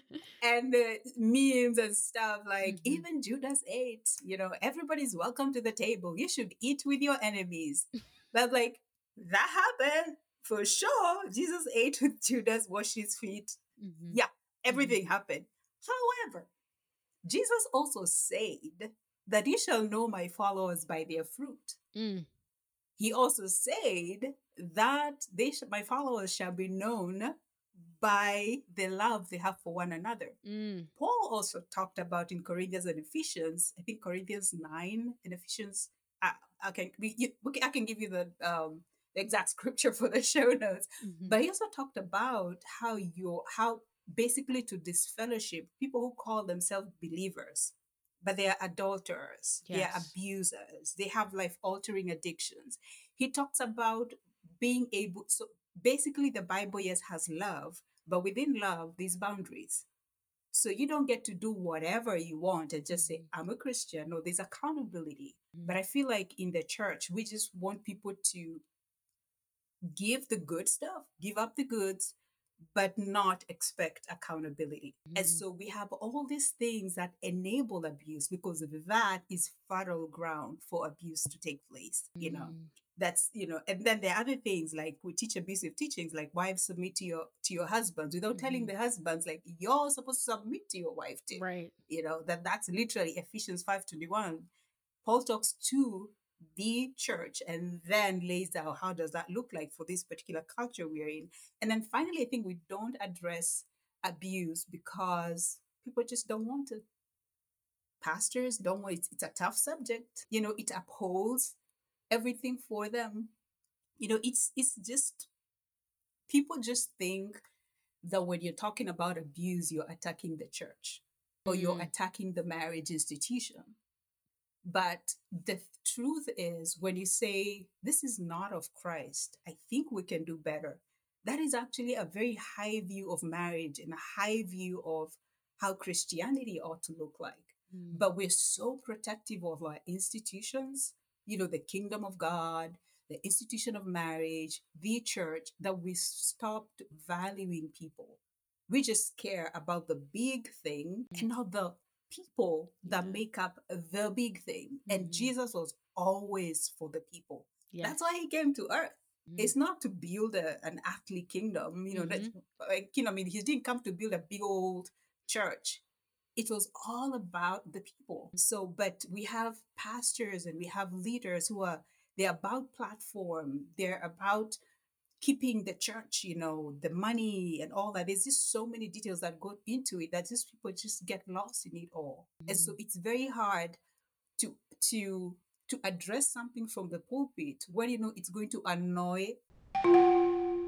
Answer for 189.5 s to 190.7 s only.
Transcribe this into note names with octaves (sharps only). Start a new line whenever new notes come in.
G5
F4
F#5